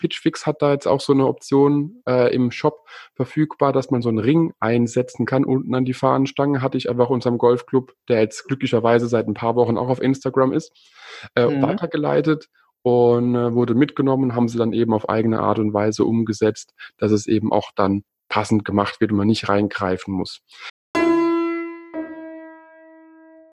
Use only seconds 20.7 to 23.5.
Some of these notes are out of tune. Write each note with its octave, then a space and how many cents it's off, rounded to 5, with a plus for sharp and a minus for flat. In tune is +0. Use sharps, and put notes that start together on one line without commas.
E4 +30
E4 -45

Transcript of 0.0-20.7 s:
Pitchfix hat da jetzt auch so eine Option äh, im Shop verfügbar, dass man so einen Ring einsetzen kann unten an die Fahnenstange. Hatte ich einfach unserem Golfclub, der jetzt glücklicherweise seit ein paar Wochen auch auf Instagram ist, äh, mhm. weitergeleitet und äh, wurde mitgenommen, haben sie dann eben auf eigene Art und Weise umgesetzt, dass es eben auch dann passend gemacht wird und man nicht reingreifen muss.